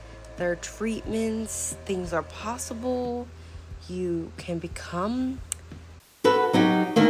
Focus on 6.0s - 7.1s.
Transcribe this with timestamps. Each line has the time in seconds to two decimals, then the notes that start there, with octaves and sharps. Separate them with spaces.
6.24 F#4 A4 B4
6.53 F#3 D#4 F#4 G4
6.96 D2 D#3 A#3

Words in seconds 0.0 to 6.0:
There are treatments, things are possible. You can become